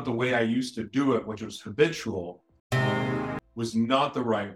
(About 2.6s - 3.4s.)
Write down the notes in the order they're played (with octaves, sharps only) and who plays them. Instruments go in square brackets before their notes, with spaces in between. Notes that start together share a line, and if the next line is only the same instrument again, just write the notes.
[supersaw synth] D#2 D#3 G#3 [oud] C3